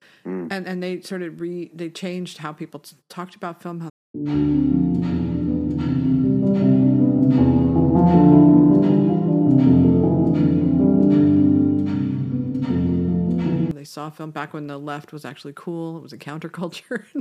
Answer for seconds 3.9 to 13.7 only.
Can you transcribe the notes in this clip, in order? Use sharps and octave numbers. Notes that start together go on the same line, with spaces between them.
D3
D2
C4
F3
B2
E2
D4
B3
E3
C3
C3
G3
G3
C3
D4
B3
C3
E2
B3
E3
F3
D3
E4
B3
G3
E3
F4
D4
C3
F2
A3
E3
D3
F2
C4
G3
D3
G2
C4
A3
G3
C3
C3
B3
C3
F2
A3
F3
B3
E3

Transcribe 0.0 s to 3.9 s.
Mm. And and they sort of re they changed how people t- talked about film, how